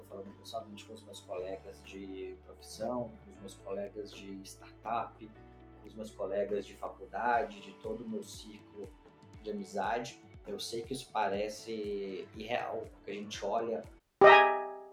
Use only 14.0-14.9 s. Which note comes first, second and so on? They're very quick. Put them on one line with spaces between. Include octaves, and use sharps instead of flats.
G4 D#5 E5 A#5 G#5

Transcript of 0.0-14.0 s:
falando principalmente com os meus colegas de profissão, com os meus colegas de startup, com os meus colegas de faculdade, de todo o meu ciclo de amizade. Eu sei que isso parece irreal, porque a gente olha